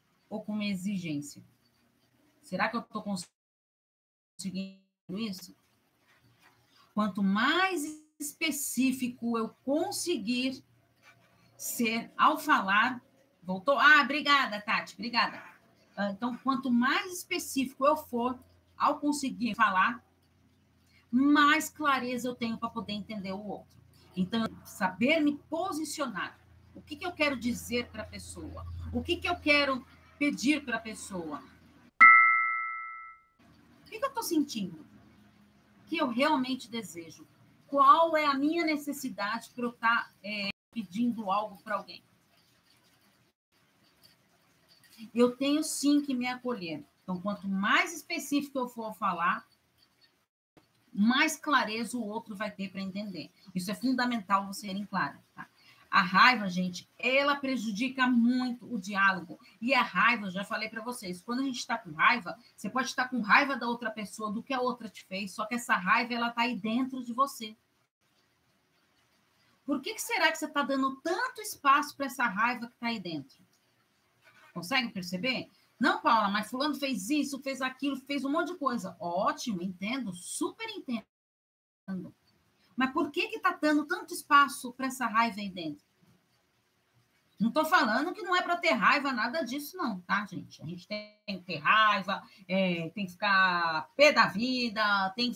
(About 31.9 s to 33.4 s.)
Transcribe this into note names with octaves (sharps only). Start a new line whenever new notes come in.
E6 B6 C7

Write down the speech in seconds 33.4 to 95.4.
O que, que eu estou sentindo? O que eu realmente desejo? Qual é a minha necessidade para eu estar tá, é, pedindo algo para alguém? Eu tenho sim que me acolher. Então, quanto mais específico eu for falar, mais clareza o outro vai ter para entender. Isso é fundamental você serem claro. Tá? A raiva, gente, ela prejudica muito o diálogo. E a raiva, já falei para vocês, quando a gente está com raiva, você pode estar com raiva da outra pessoa, do que a outra te fez, só que essa raiva, ela está aí dentro de você. Por que, que será que você está dando tanto espaço para essa raiva que está aí dentro? Consegue perceber? Não, Paula, mas fulano fez isso, fez aquilo, fez um monte de coisa. Ótimo, entendo, super entendo. Mas por que está dando tanto espaço para essa raiva aí dentro? Não estou falando que não é para ter raiva, nada disso, não, tá, gente? A gente tem que ter raiva, é, tem que ficar pé da vida, tem que